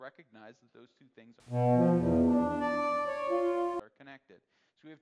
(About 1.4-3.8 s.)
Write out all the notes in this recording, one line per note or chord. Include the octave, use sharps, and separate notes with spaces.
B2
F3
E2
D4
D5
C#5
F4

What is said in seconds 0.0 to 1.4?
recognize that those two things